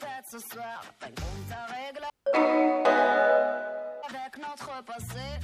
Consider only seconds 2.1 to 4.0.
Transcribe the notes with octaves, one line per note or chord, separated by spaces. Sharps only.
C#5
F#3 B3 D#4 B4 D#5
B2 G#3 B3 C#5 E5
E5 G#5
B4
B4 D#5